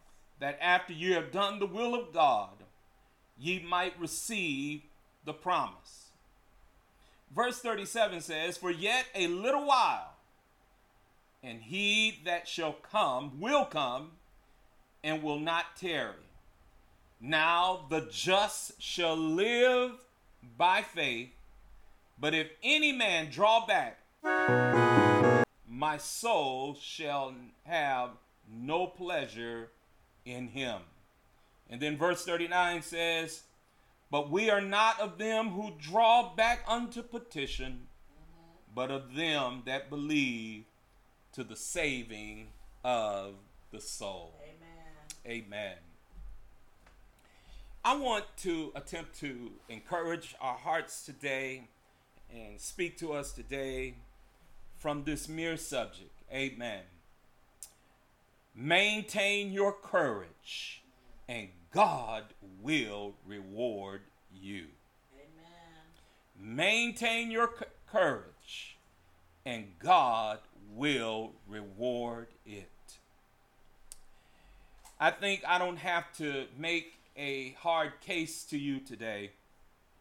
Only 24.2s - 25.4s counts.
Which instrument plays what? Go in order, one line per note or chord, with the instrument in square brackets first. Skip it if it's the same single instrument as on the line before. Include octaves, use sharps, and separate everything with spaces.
[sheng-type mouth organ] D#4 F#4 C#5
[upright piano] B2
[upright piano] A#2 [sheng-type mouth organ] G#4 B4 D#5 F#5
[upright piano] G#2
[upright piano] B2 [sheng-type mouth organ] A#3 D#4 G#4 C#5